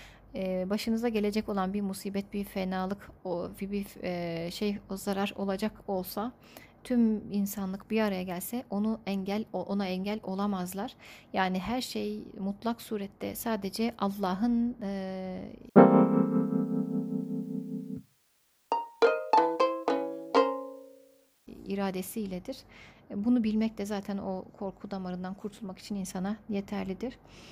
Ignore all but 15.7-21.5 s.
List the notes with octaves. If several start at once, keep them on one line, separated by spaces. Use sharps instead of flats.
E3 G3 G#3 A#3 C4 A4
A#5
A#4 C5 D#5
E3 A5
E4 C5
E3 C#4
C#4 A#4 C5